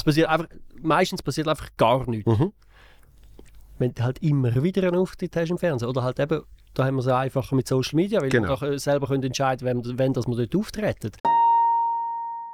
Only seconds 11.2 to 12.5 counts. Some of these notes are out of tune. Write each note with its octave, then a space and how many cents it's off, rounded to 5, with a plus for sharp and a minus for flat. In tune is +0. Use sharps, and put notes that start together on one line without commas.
A#5 -5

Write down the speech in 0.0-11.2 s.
Es passiert einfach, meistens passiert einfach gar nichts. Mhm. Wenn du halt immer wieder einen Auftritt hast im Fernsehen. Oder halt eben, da haben wir es einfacher mit Social Media, weil Genau. wir äh, selber können entscheiden wenn, wenn dass wir dort auftreten.